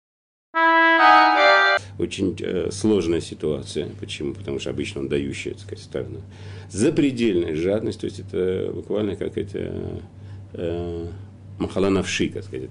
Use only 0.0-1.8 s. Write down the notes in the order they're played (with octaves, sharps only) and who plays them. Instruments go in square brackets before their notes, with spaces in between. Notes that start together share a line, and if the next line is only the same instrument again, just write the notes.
[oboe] E4
[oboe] D#4 [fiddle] F#5 G#5
[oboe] G4 [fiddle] D5 F5